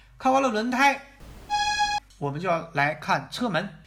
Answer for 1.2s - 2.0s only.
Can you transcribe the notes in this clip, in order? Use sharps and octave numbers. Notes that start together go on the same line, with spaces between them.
G#5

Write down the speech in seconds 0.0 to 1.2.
看完了轮胎，